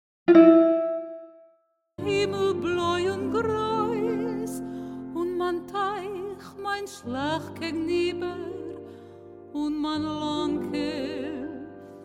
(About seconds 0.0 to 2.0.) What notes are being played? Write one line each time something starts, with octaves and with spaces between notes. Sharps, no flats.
F4
E4